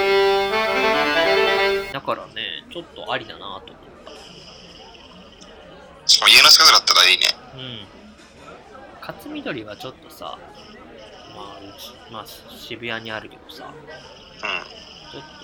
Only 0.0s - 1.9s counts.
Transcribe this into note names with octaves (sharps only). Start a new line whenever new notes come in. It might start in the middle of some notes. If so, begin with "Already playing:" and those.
Already playing: G3 G4
A3
G3
C4
A3
D3 D4
D3 D4
E3 E4
G3 G4
A3 A4
G3 G4
G3 G4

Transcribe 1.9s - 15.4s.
だからね、ちょっとありだなと思った。しかも家の近くだったらいいね。うん。勝緑はちょっとさ、まあ、うち、まあ、渋谷にあるけどさ、うん。ちょっ